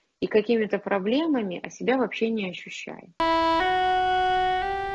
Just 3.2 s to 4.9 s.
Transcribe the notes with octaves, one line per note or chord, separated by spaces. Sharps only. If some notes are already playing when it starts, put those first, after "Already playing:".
Already playing: E4
F#4
G4